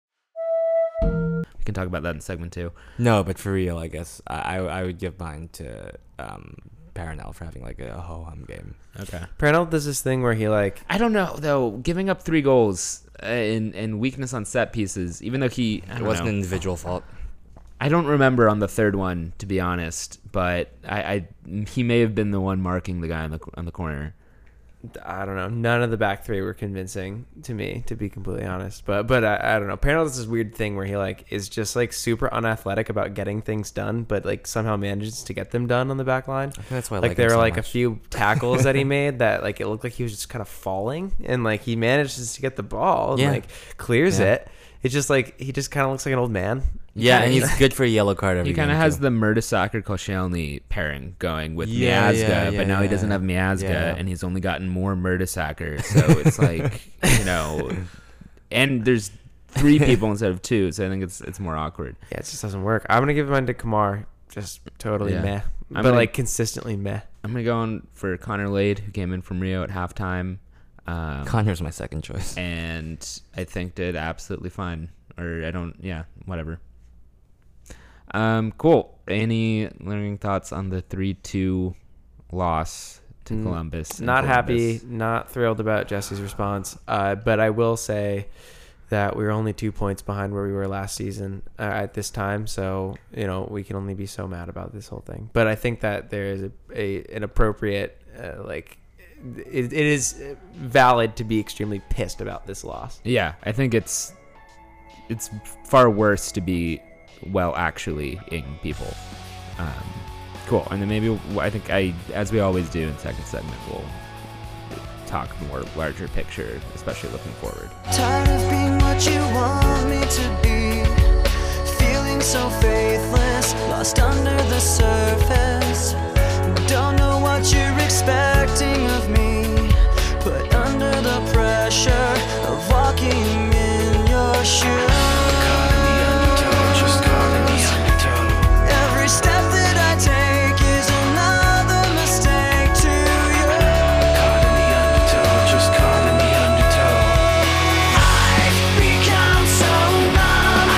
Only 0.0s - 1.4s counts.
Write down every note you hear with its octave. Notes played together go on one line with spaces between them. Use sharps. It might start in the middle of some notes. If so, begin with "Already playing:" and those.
E5
E3 A#4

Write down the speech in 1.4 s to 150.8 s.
We can talk about that in segment two. No, but for real, I guess I I, I would give mine to um, Perrinelle for having like a ho hum game. Okay. Perrinelle does this thing where he like I don't know though. Giving up three goals uh, and and weakness on set pieces, even though he It wasn't know. an individual fault. I don't remember on the third one to be honest, but I, I he may have been the one marking the guy on the on the corner. I don't know. None of the back three were convincing to me, to be completely honest. But but I, I don't know. Perrinelle does this weird thing where he like is just like super unathletic about getting things done, but like somehow manages to get them done on the back line. I think that's why I like like there were so like a few tackles that he made that like it looked like he was just kind of falling and like he manages to get the ball and Yeah. like clears Yeah. it it's just like he just kind of looks like an old man Yeah, and he's good for a yellow card every He kind of has too. the Mertesacker Koscielny pairing going with Yeah, Miazga, yeah, but now he doesn't have Miazga, yeah. and he's only gotten more Mertesacker. So it's like you know, and there's three people instead of two, so I think it's it's more awkward. yeah it just doesn't work i'm gonna give mine to Kemar just totally Yeah. meh but gonna- like consistently meh I'm gonna go on for Connor Lade, who came in from Rio at halftime. Um, Connor's my second choice. and I think did absolutely fine. Or I don't, yeah, whatever. Um, cool. Any learning thoughts on the three-two loss to Mm, Columbus? not happy not thrilled about jesse's response uh, but i will say that we are only two points behind where we were last season uh, at this time so you know we can only be so mad about this whole thing but i think that there is a, a an appropriate uh, like it, it is valid to be extremely pissed about this loss Yeah, I think it's it's far worse to be well actually ing people. Um, cool, and then maybe I think I, as we always do in second segment, we'll talk more larger picture, especially looking forward. Tired of being what you want me to be. Feeling so faithless, lost under the surface. Don't know what you're expecting of me. Put under the pressure of walking in your shoes.